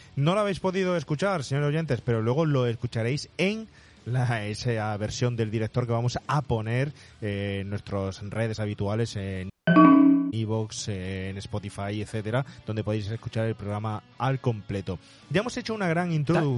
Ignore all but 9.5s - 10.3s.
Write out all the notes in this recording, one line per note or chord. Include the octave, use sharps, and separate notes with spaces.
F3
D#4
C#4